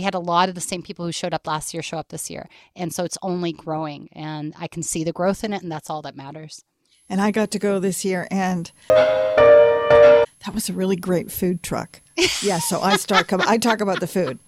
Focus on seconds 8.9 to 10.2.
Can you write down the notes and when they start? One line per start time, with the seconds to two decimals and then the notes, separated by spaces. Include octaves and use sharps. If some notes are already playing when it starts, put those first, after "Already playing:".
Already playing: C5 D#5
9.37 A#4 D5
9.90 A#4 D5